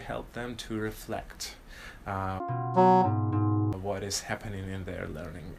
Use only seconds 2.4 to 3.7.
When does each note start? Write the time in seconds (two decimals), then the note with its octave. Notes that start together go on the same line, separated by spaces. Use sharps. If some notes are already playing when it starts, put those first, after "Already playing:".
Already playing: C#4 F4
2.48 B2
2.76 F#3 B3
3.04 G#2
3.32 G#2